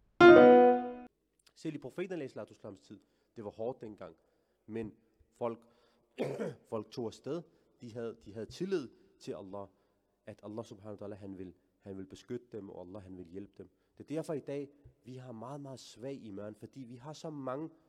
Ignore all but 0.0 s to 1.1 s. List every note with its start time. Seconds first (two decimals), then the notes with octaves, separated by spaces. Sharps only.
0.21 F4
0.28 D#4
0.36 B3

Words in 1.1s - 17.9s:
Selv i profeten Islams tid, det var hårdt dengang. Men folk, folk tog afsted. De havde, de havde tillid til Allah, at Allah subhanahu wa ta'ala, han vil, han vil beskytte dem, og Allah han vil hjælpe dem. Det er derfor i dag, vi har meget, meget svag i mørn, fordi vi har så mange